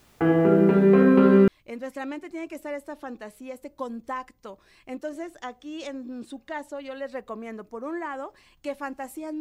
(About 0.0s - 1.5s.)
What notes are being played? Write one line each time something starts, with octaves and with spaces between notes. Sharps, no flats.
E3
G3
G3
C4
G3